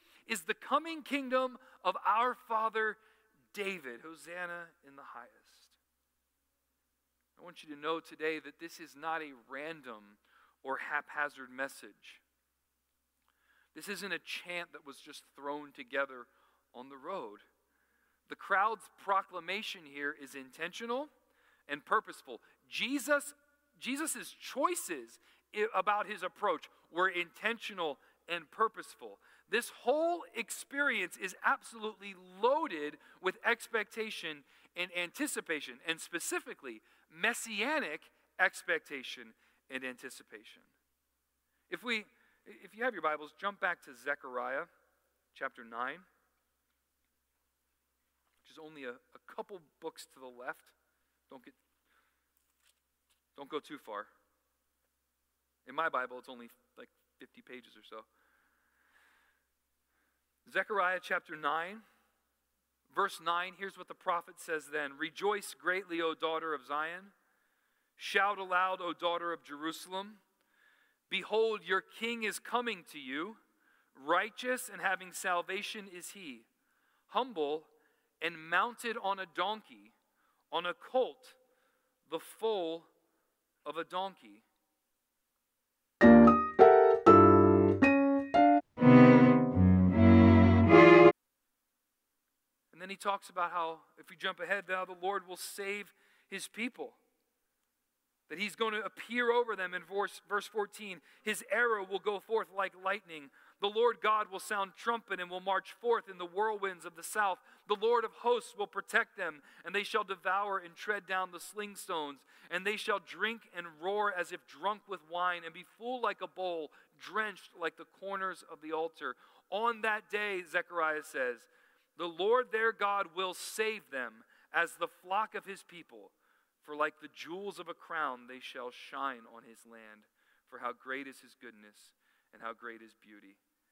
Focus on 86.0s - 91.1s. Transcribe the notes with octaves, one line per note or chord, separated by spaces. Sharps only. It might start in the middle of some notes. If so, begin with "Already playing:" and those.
D#2 A#3 D4 F4 D5 A#6
D#6
G4 A4 A#4 E5 F#5
G2 E4 F4 A4 E6
C#4 A#6 D#7
D4 F5
C3 D#3 B3 C4
F#2
F#2 F#3 A#3 E4
E3 F4 G#4 D5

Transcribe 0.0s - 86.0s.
is the coming kingdom of our father David. Hosanna in the highest. I want you to know today that this is not a random or haphazard message. This isn't a chant that was just thrown together on the road. The crowd's proclamation here is intentional and purposeful. Jesus Jesus' choices about his approach were intentional and purposeful. This whole experience is absolutely loaded with expectation and anticipation, and specifically messianic expectation and anticipation. If we if you have your Bibles, jump back to Zechariah chapter 9. which is only a, a couple books to the left. Don't get don't go too far. In my Bible, it's only like 50 pages or so. Zechariah chapter 9, verse 9, here's what the prophet says then Rejoice greatly, O daughter of Zion. Shout aloud, O daughter of Jerusalem. Behold, your king is coming to you. Righteous and having salvation is he, humble and mounted on a donkey, on a colt, the foal of a donkey.